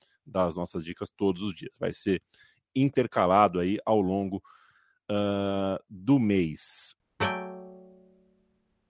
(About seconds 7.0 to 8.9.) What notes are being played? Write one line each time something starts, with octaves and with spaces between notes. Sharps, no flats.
F#3 A3 D5 G5 G#5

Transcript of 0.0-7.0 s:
dar as nossas dicas todos os dias. Vai ser intercalado aí ao longo uh, do mês.